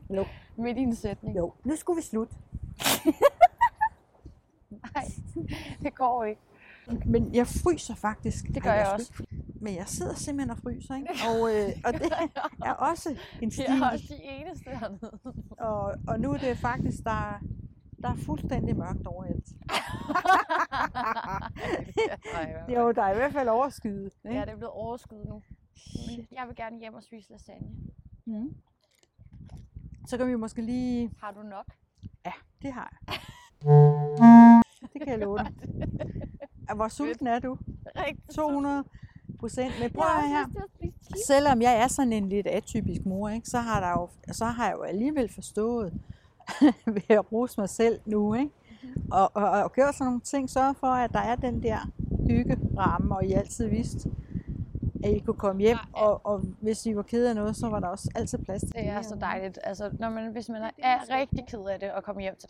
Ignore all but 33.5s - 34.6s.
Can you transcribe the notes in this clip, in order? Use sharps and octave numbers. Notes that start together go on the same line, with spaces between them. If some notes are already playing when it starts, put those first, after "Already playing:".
D3
A#3